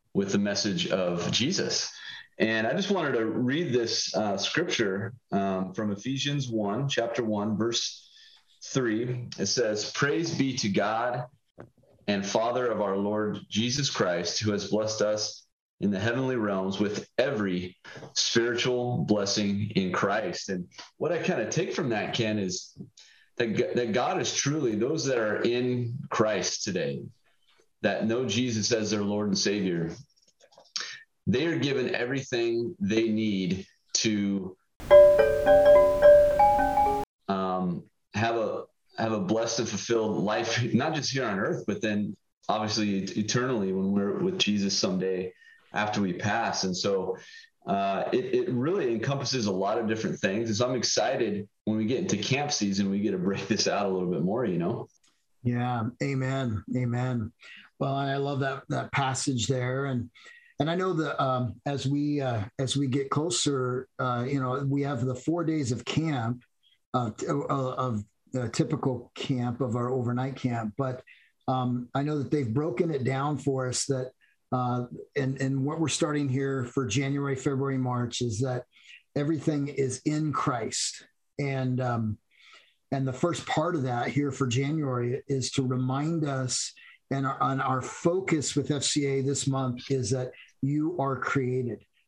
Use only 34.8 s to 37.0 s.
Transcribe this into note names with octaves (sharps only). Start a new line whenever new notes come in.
F#4 D5
A4 C#5
C#4 D5
D5
F#4
C#5 D5
C#5
G#5
C#4
G#5
G#4